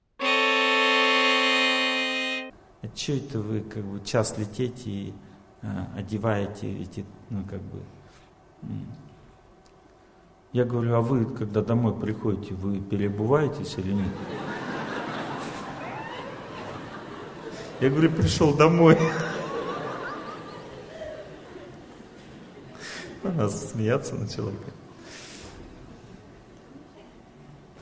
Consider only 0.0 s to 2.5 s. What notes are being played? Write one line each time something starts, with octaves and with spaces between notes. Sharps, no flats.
C4 A4 C#5 D#5